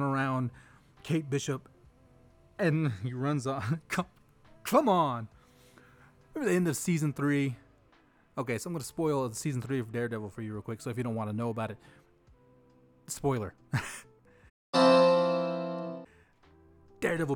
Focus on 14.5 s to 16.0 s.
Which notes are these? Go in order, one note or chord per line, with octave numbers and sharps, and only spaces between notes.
E3 F3 C4 E4 F4 C5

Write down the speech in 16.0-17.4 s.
Daredevil